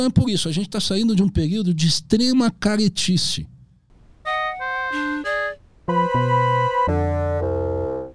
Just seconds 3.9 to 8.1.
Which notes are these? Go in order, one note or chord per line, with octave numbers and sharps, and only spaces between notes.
D#5 F#5
C5
D4
G#4 D5
F3 B4 C5 B5
B2
F2 D3
C2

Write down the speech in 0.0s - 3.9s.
é por isso, a gente está saindo de um período de extrema caretice.